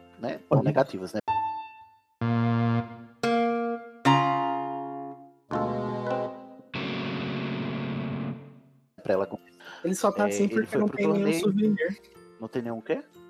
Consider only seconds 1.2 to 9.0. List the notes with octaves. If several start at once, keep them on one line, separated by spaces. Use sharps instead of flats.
A5
A#2
A#3
C#3 F4 A#5
D2 B2 G#3 F4 A4
C4 B4
C#3 F#3 A3 A#3 C4